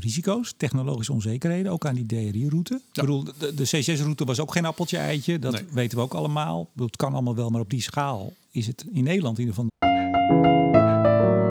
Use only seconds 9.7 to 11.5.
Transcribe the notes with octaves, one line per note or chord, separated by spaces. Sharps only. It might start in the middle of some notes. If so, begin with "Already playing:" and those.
F#2 F5
F5
C#3 E3
F5
A2 E5
D5
F#3 A#3